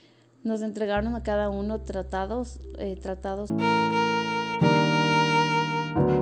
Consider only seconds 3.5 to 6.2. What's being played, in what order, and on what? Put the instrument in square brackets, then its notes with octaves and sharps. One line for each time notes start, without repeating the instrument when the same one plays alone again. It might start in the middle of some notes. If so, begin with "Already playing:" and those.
Already playing: [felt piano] A2 E3 A3 C#4 E4
[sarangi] A#4
A#4
[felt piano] D#3 G3 A#3 D4 [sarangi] A#4
[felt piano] D2 D3 F#3 B3